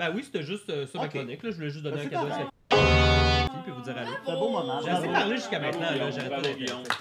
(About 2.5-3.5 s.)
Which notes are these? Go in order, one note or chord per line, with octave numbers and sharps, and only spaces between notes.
D#2 C#3 B3 D#4 G#4 C5 D#5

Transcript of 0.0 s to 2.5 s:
Ben oui, c'était juste euh, ça ma Ok. chronique. Là. Je voulais juste donner Ben, un c'est cadeau à correct.